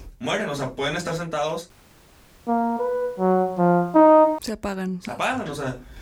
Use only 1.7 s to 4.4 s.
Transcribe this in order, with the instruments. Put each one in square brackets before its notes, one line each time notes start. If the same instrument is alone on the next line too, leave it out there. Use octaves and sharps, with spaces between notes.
[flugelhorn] A#3
B4
F#3
F3
D#4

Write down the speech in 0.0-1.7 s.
mueren, o sea, pueden estar sentados.